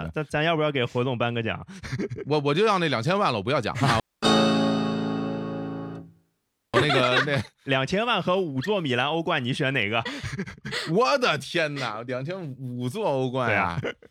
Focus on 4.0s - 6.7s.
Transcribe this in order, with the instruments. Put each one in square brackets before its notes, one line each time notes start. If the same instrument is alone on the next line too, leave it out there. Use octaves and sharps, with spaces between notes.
[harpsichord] A1 A2 C#3 E4 D#5 F#5